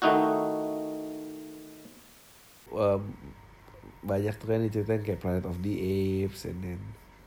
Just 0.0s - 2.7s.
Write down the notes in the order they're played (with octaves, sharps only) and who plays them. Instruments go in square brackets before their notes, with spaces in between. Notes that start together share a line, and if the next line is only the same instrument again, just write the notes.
[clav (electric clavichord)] D#3 A3 D#4 E4 F#4